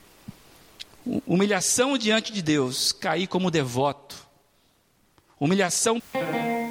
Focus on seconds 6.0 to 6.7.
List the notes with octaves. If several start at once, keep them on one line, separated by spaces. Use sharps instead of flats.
C4
E3
D#3
A#3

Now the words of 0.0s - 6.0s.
Humilhação diante de Deus, cair como devoto. Humilhação